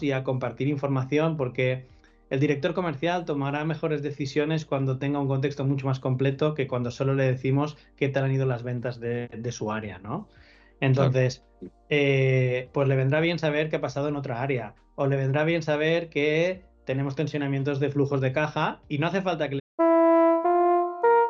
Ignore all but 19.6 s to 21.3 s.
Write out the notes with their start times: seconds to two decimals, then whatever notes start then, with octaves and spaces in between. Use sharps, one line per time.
19.79 E4
20.45 F4
21.03 A#4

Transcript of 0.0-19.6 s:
y a compartir información porque el director comercial tomará mejores decisiones cuando tenga un contexto mucho más completo que cuando solo le decimos qué tal han ido las ventas de, su área, ¿no? Entonces, eh, pues le vendrá bien saber qué ha pasado en otra área o le vendrá bien saber que tenemos tensionamientos de flujos de caja y no hace falta que le